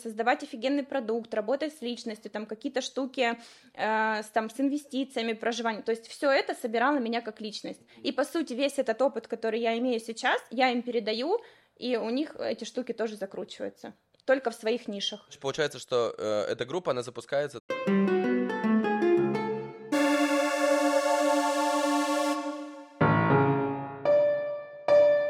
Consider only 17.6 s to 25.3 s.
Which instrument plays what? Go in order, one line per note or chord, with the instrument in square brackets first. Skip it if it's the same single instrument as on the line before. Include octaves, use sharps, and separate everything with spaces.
[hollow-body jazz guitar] C5
G3
F#4
B3
A4
A3
G#4
F4
C#2
A4
[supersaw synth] D4 C#5 F5 A5
[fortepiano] A1
C#3
D5
D5